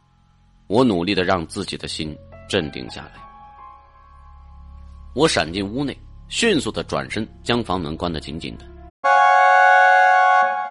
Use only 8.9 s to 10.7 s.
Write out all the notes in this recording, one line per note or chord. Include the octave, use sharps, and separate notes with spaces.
C#5 F5 F#5 G#5 C#6